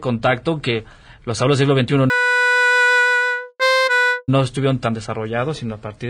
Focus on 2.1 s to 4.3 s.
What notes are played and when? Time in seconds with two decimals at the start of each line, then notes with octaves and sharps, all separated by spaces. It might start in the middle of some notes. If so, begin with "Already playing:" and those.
Already playing: B4
3.60 C5
3.89 B4